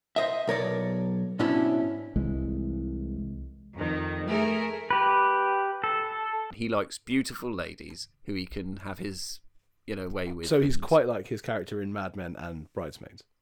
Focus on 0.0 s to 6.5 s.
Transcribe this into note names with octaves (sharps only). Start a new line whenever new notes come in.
C5 D#5 E5
B1 A#4 C#5 D5
G#2 B2 C#4 D4 E4
C2 E3 G#3
F2 D#3
A3 G#4 A#4
G4 B4
A4